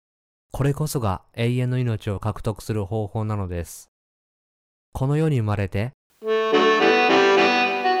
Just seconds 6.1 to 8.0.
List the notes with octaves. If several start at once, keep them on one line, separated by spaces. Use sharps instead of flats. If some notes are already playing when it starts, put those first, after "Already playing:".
A3
D3 F#3 A3
E3 G3 B3
C3 E3 G3
E3 G3 B3
F#4